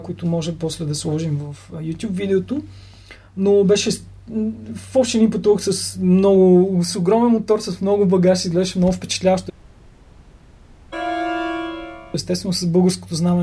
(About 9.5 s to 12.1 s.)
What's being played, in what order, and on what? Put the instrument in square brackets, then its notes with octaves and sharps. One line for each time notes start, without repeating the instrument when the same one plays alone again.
[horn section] E4 F4 C#5 D5 F5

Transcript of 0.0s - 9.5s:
които може после да сложим в YouTube видеото. Но беше в общи линии пътувах с много, с огромен мотор, с много багаж, изглеждаше много впечатляващо,